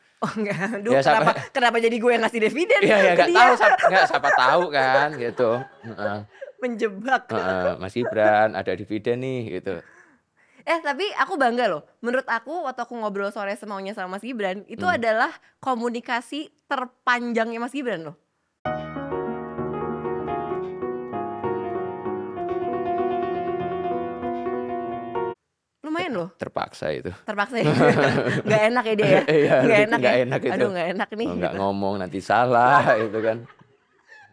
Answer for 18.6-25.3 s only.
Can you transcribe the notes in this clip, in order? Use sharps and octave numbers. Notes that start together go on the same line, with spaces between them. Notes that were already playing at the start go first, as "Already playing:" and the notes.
D#2 D#5 F#5
C#4
F#4 A#4
A#3
D#2 F#4
G#4
F#4 A#4
A#3
F#4 A#4
D#3
F4 G#4
F#3 F#4
B3 F#4
G#2 F4 G#4
G#2 F#4 A#4
F4
F#3 F#4
G#2 F#4
F3 F4
F#4
F4
B3
F#4
F4
B3 F#4
F4
F#4
F3 F4
F#4
F2 F4
F#4
F4
B3
B3 F4
F#4
B3
F4
A#2
F4
F3 F#4 A#4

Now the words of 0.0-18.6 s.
Oh enggak, Duh, Ya, kenapa, kenapa jadi gue yang ngasih dividen Iya ya ke enggak dia? tahu siapa, enggak siapa tahu kan gitu. Heeh. Menjebak Heeh, Mas Gibran ada dividen nih gitu. Eh tapi aku bangga loh Menurut aku waktu aku ngobrol sore semaunya sama Mas Gibran Itu Hmm. adalah komunikasi terpanjangnya Mas Gibran loh